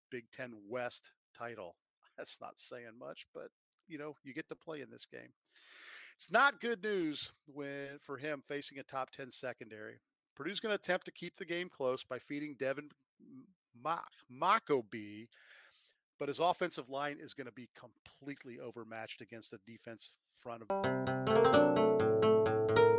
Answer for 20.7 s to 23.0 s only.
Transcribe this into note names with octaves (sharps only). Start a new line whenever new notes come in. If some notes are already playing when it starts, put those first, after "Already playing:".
Already playing: G3
C3
C3
C3 A3
A#3
C4
F#3 D4
A3
A2
A3
A2
A2
A#4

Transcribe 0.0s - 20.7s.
Big Ten West title. That's not saying much, but you know, you get to play in this game. It's not good news when for him facing a top 10 secondary. Purdue's going to attempt to keep the game close by feeding Devin Mockobee, but his offensive line is going to be completely overmatched against the defense front of